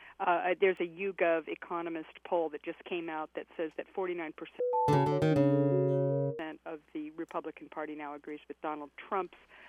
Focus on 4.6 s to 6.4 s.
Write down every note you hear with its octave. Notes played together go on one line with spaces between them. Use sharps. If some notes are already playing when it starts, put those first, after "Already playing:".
Already playing: B4
A5
D3
C#3 F#4
D3
C#5
D#3
C#3 D4
A4
F#4
C#5
A#4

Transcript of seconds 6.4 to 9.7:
of the Republican Party now agrees with Donald Trump's